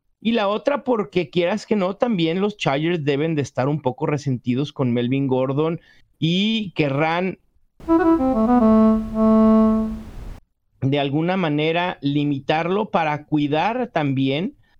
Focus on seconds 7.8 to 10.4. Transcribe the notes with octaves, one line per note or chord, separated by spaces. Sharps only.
E4
F#4
E4
C4
A3
B3
A3
A3